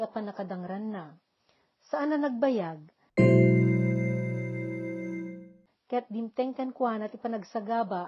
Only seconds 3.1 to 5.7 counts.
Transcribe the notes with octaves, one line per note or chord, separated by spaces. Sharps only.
B2 F#3 G#3 E4 C5 C7